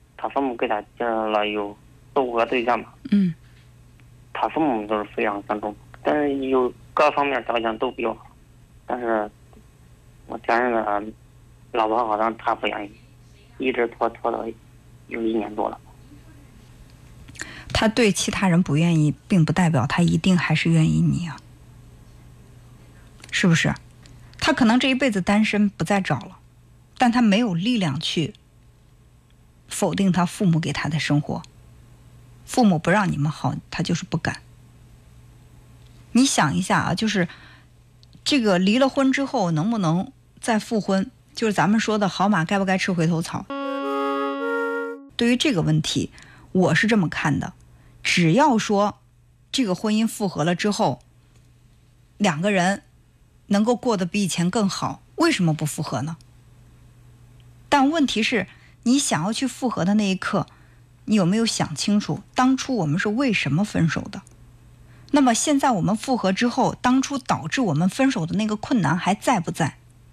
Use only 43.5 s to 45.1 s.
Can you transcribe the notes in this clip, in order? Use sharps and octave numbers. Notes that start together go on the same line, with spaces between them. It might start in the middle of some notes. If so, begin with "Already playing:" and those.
Already playing: C#4
C5
G#4
A#4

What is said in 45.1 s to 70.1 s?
对于这个问题，我是这么看的，只要说。这个婚姻复合了之后，两个人能够过得比以前更好，为什么不复合呢？但问题是，你想要去复合的那一刻，你有没有想清楚，当初我们是为什么分手的？那么现在我们复合之后，当初导致我们分手的那个困难还在不在？